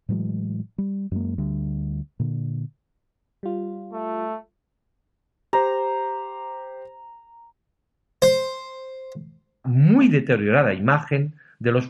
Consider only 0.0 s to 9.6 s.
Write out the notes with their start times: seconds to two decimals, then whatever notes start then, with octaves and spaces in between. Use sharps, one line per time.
0.09 A2 E3 F#3 G#3
0.78 G3
1.11 F#2 G#3 A#3
1.38 D2 D3 G3
2.20 A#2 D3
3.43 G3 F4
3.93 A3
5.53 G4 C5 A#5
8.22 C5